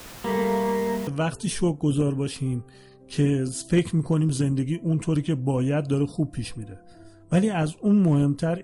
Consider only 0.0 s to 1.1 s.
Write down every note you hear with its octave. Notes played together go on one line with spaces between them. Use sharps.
G3 A3 A#3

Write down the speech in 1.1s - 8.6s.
وقتی شوک گذار باشیم که فکر می‌کنیم زندگی اونطوری که باید داره خوب پیش میره. ولی از اون مهمتر